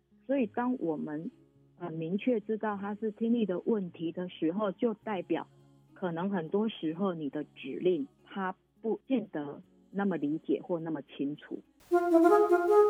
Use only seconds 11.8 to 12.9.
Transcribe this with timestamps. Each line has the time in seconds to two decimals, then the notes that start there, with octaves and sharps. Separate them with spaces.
11.91 F4
12.11 E4
12.22 F4
12.30 G#4
12.49 F4
12.68 G#4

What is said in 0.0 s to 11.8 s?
所以当我们很明确知道他是听力的问题的时候，就代表可能很多时候你的指令他不见得那么理解或那么清楚。